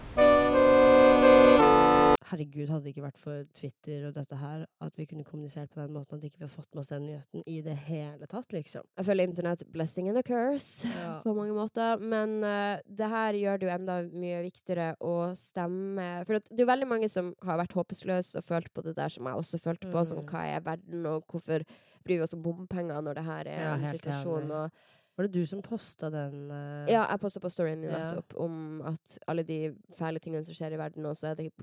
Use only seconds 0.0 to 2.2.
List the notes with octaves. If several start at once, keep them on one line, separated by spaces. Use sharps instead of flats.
B2 B3 D4 D5
C5
C5
D3 F3 B3 A4